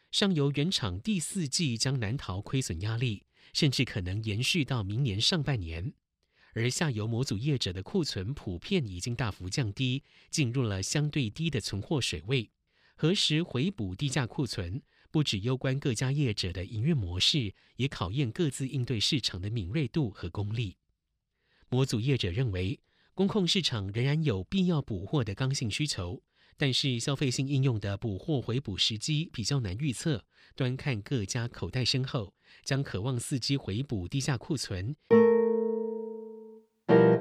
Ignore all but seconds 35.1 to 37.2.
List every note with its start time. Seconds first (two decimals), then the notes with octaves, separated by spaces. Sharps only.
35.11 A3 A#4
36.88 B2 F3 G3 E4 A#4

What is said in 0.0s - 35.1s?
上游原厂第四季将难逃亏损压力，甚至可能延续到明年上半年。而下游模组业者的库存普遍已经大幅降低，进入了相对低的存货水位。何时回补低价库存，不只攸关各家业者的营运模式，也考验各自应对市场的敏锐度和功力。模组业者认为，工控市场仍然有必要补货的刚性需求。但是消费性应用的补货回补时机比较难预测，端看各家口袋深厚，将渴望伺机回补低价库存，